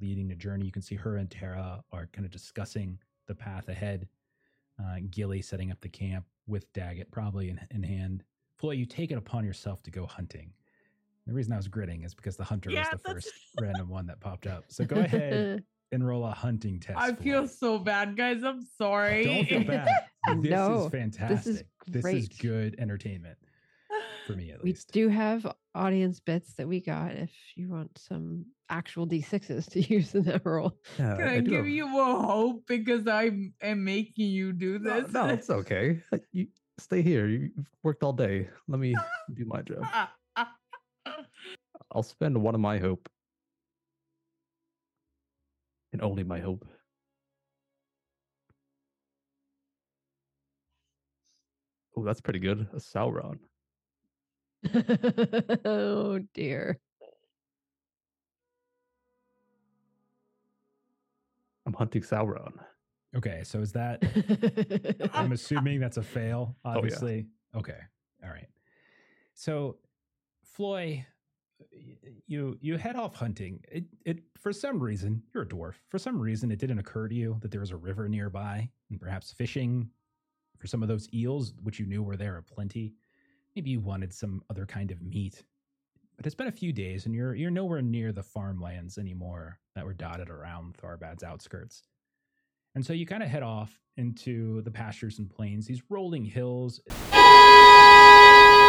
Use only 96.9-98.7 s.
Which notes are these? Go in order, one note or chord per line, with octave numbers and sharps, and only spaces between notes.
G#4 B5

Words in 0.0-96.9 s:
leading the journey. You can see her and Tara are kind of discussing the path ahead. Uh, Gilly setting up the camp with Daggit probably in, in hand. Floi, you take it upon yourself to go hunting. The reason I was gritting is because the hunter Yeah, was the that's- first random one that popped up. So go ahead and roll a hunting test. I feel Floi. so bad, guys. I'm sorry. Don't feel bad. This No, is fantastic. this is This is good entertainment for me at We least. do have audience bits that we got if you want some actual d6s to use in that roll. Yeah, Can I, do give have- you a hope because I am making you do this? no, it's okay. You stay here. You've worked all day. Let me do my job. I'll spend one of my hope. And only my hope. Oh, that's pretty good. A Sauron. oh dear. I'm hunting Sauron. Okay, so is that I'm assuming that's a fail, oh, yeah. obviously. Okay. All right. So, Floi, you you head off hunting. It it for some reason you're a dwarf. For some reason, it didn't occur to you that there was a river nearby, and perhaps fishing for some of those eels, which you knew were there aplenty. Maybe you wanted some other kind of meat. But it's been a few days, and you're you're nowhere near the farmlands anymore that were dotted around Tharbad's outskirts. And so you kind of head off into the pastures and plains, these rolling hills.